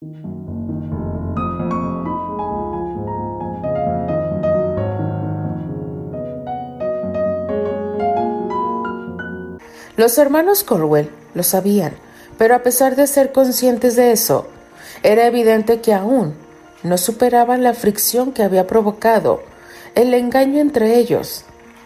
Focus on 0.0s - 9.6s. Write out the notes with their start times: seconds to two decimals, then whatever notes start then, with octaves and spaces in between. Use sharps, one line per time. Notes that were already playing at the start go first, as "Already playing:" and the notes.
0.02 D#3
0.24 F#2
0.47 F#1
0.69 D#3
0.92 F1
1.15 F1
1.37 F2 D#6
1.60 F2
1.71 C#6
1.82 F1
2.05 D#4 B5
2.28 G#3
2.39 G#5
2.50 C#2
2.73 F3 G#5
2.95 G#2
3.07 A#5
3.18 G#2
3.40 F2 G#5
3.63 C#3 D#5
3.75 F5
3.87 F2
4.08 D#3 D#5
4.31 F#2
4.43 D#5
4.54 F#3
4.76 G#1 C#5
4.99 D#3
5.22 D#3
5.45 F2
5.68 C#3
5.91 F#3
6.13 B3 D#5
6.35 B3
6.47 F#5
6.58 B3
6.80 F#3 D#5
7.03 F#2
7.14 D#5
7.26 F#2
7.49 G#3 C#5
7.65 C#5
7.71 G#3
7.94 G#3
7.99 F5
8.16 A#2 G#5
8.39 F#3
8.50 B5
8.62 A#3
8.85 F#3 F6
9.07 F2
9.19 F#6
9.30 F#3